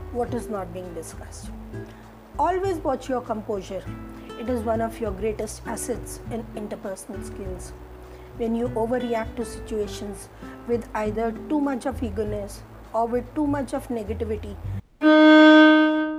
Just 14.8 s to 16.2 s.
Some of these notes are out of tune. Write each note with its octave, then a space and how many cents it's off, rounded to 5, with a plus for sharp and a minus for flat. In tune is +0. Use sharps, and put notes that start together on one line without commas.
D#4 -10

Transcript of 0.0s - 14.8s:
what is not being discussed. Always watch your composure. It is one of your greatest assets in interpersonal skills. When you overreact to situations with either too much of eagerness or with too much of negativity,